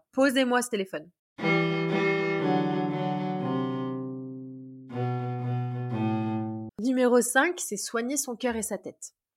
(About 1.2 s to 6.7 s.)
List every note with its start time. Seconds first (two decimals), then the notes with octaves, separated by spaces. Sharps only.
1.39 E3 G3
1.89 E3 G3
2.39 D3 F#3
2.89 D3 F#3
3.40 C3
4.91 B2
5.40 B2
5.91 A2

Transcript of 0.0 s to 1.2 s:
Posez-moi ce téléphone.